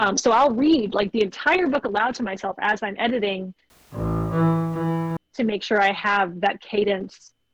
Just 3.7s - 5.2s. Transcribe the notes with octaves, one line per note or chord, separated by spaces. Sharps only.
A1
E3
E3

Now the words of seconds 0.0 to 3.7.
Um, so I'll read like the entire book aloud to myself as I'm editing